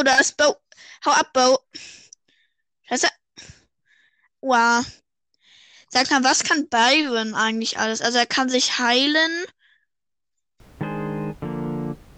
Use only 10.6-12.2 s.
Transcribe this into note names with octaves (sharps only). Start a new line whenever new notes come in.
D#3 G#3 D4 G#4 C5
D3 F3 A#3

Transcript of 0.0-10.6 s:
da ist Bo. Hau ab, Bo. Scheiße. Wow. Sag mal, was kann Byron eigentlich alles? Also er kann sich heilen.